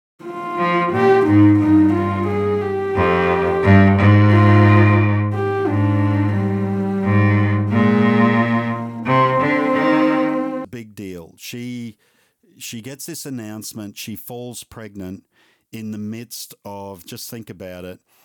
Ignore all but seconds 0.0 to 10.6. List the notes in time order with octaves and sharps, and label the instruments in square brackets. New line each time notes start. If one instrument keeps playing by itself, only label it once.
[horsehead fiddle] F4
[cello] F3
[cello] A#2 [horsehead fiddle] G4
[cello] G#2 [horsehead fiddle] D#4
[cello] G2 [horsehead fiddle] D#4
[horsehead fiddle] F4
G#4
G4
[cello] F2
G2
G#2
[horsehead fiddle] F4
G4
[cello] G#2 [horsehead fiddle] D4
[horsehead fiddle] G3
[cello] G#2
[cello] A#2 [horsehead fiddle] G#3
[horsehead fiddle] A#3
[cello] C3 [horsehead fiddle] C4
[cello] D3
D#3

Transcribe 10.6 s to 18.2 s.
big deal. She she gets this announcement. She falls pregnant in the midst of just think about it,